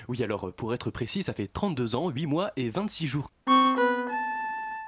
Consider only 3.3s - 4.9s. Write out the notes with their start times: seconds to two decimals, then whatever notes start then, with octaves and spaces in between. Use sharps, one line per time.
3.48 C4 C#6
3.78 B3 B4
4.10 A5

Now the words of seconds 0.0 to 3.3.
Oui, alors euh, pour être précis, ça fait 32 ans, 8 mois et 26 jours